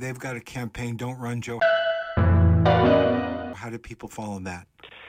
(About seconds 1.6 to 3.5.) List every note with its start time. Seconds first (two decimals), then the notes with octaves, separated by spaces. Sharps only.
1.61 E5 F#6
2.17 F2 A2 E3
2.65 F#4 A#4 B4 D5 F5 F#5
2.83 B3 C#4 D#5 F#6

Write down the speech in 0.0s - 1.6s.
They've got a campaign. Don't run, Joe.